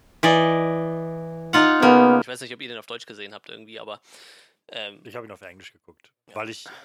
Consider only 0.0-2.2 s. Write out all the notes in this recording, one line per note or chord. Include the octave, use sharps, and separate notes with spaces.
E3 D5 D#5
D#4 F4 F#5
C#3 A#3 B3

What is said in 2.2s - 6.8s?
Ich weiß nicht, ob ihr den auf Deutsch gesehen habt irgendwie, aber. Ähm, Ich habe ihn auf Englisch geguckt, weil ich